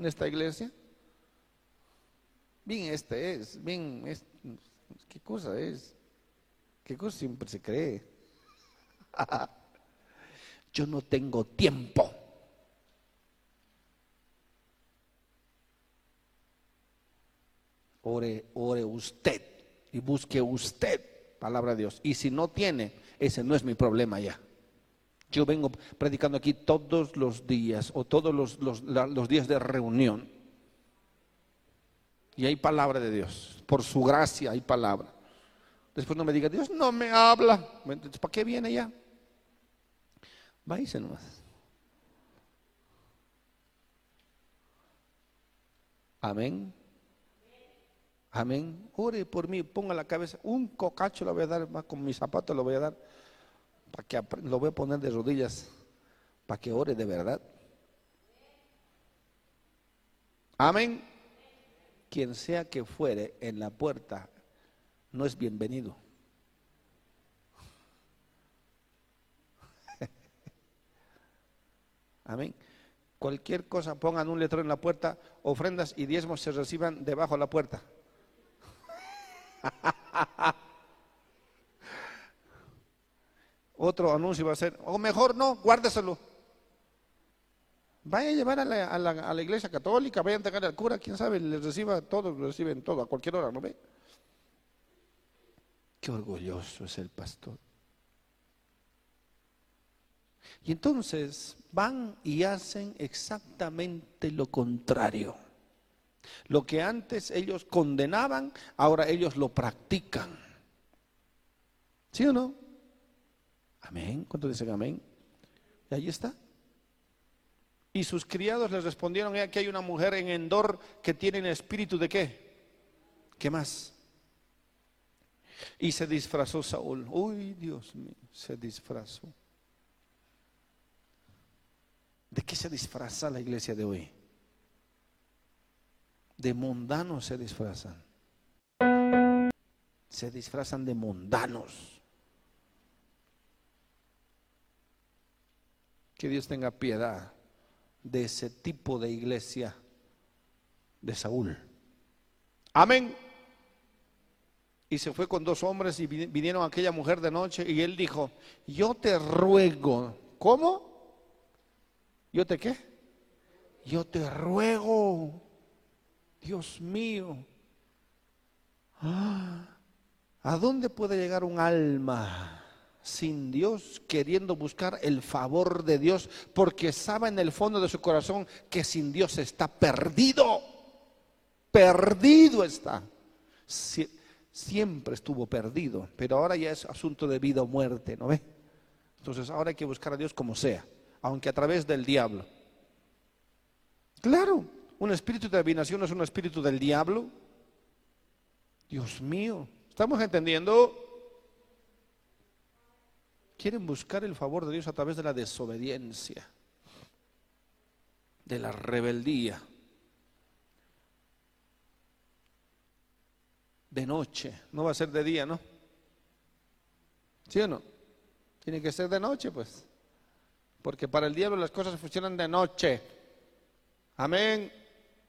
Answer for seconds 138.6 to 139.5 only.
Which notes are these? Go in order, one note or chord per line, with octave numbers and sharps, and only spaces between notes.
B3
B3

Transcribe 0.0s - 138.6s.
En esta iglesia. Bien, este es, bien, es, ¿qué cosa es? ¿Qué cosa siempre se cree? Yo no tengo tiempo. Ore, ore usted y busque usted palabra de Dios. Y si no tiene, ese no es mi problema ya. Yo vengo predicando aquí todos los días o todos los, los días de reunión Y hay palabra de Dios. Por su gracia hay palabra. Después no me diga, Dios no me habla. Entonces, ¿para qué viene ya? Váyase nomás. Amén. Amén. Ore por mí, ponga la cabeza. Un cocacho le voy a dar, con mi zapato lo voy a dar. Para que lo voy a poner de rodillas. Para que ore de verdad. Amén. Quien sea que fuere en la puerta no es bienvenido. Amén. Cualquier cosa, pongan un letrero en la puerta, ofrendas y diezmos se reciban debajo de la puerta. Otro anuncio va a ser, o mejor no, guárdeselo. Vaya a llevar a la, iglesia católica, vaya a entregar al cura, quién sabe, les reciba todo, reciben todo, a cualquier hora, ¿no ve? Qué orgulloso es el pastor. Y entonces van y hacen exactamente lo contrario. Lo que antes ellos condenaban, ahora ellos lo practican. ¿Sí o no? Amén. ¿Cuánto dicen amén? Y ahí está. Y sus criados les respondieron, que hay una mujer en Endor que tiene espíritu de qué? ¿Qué más? Y se disfrazó Saúl. Uy, Dios mío, se disfrazó. ¿De qué se disfraza la iglesia de hoy? De mundanos se disfrazan.